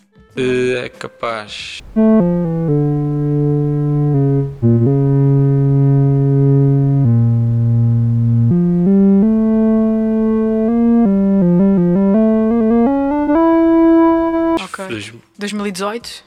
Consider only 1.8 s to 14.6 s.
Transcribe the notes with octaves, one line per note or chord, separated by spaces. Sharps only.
A3
F3
E3
D3
C#3
A#2
A#2
C#3
A#2
F3
G3
A3
A#3
G3
F3
G3
F3
G3
A3
A#3
A3
A#3
C#4
D4
D4
E4
E4